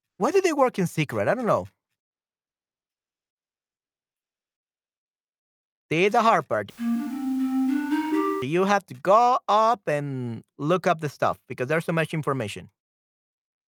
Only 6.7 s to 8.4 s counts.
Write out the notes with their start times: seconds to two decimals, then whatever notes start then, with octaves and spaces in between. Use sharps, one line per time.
6.78 A#3
6.97 D4
7.09 C4
7.38 C4
7.68 D4
7.91 D#4
8.13 G4